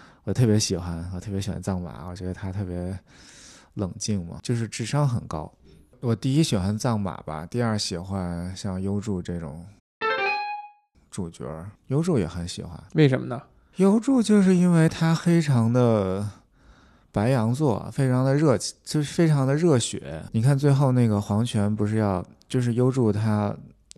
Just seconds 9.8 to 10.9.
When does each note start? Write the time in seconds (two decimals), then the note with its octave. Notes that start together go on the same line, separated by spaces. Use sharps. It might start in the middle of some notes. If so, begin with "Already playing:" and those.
10.02 A4
10.10 C5
10.18 G4
10.26 G#5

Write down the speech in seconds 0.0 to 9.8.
我特别喜欢，我特别喜欢藏马，我觉得他特别冷静嘛，就是智商很高。我第一喜欢藏马吧，第二喜欢像优助这种